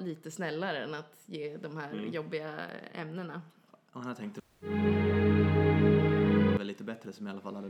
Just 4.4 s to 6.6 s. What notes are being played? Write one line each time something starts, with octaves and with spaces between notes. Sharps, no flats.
F#2 D#3 G#3 G#4
F#2 D#3 G#3 B4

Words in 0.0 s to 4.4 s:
lite snällare än att ge de här jobbiga ämnena. Och han tänkte